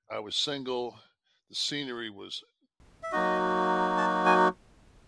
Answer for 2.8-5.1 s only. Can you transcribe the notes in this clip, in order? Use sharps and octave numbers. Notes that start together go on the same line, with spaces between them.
E5
F#3 A#3 D#4 F#4 D#5
A5
G#5